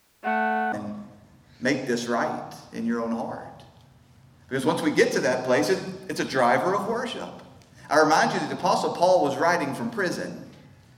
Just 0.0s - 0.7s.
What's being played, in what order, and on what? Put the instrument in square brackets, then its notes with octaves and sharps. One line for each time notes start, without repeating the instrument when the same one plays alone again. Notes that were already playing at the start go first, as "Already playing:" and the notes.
[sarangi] A3 [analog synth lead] F#5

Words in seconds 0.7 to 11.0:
and make this right in your own heart. Because once we get to that place, it, it's a driver of worship. I remind you that the Apostle Paul was writing from prison.